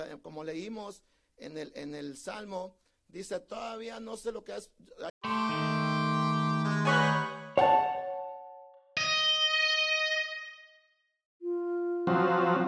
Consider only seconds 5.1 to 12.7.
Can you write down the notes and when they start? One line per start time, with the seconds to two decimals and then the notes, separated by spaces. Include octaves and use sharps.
5.24 A3 G4 C6
5.49 D#3 A3
6.65 G#3
6.85 G3 D#4 B4 C#5 F#5 G#5
7.58 C#5 F#5 G5 A5
8.97 D#5
11.42 F4
12.07 F3 F#3 C4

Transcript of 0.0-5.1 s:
como leímos en el, en el Salmo, dice, todavía no sé lo que has,